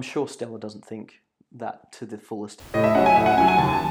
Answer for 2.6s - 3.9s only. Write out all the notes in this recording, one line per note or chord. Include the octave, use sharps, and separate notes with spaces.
A2 D#5
E5
F#3 C#4 F#5
G#5
A2 E5
F#5
F#3 C#4 G#5
G#5
D#2 A5
A5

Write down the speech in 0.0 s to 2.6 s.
sure Stella doesn't think that to the fullest